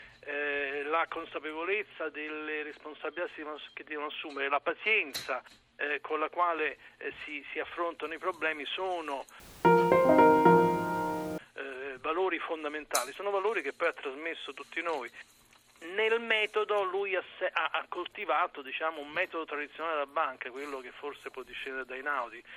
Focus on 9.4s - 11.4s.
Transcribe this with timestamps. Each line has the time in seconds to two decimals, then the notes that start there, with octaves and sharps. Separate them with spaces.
9.65 F3 A#4
9.92 C5
10.05 C4 D#4
10.18 A#4
10.45 F3 A#4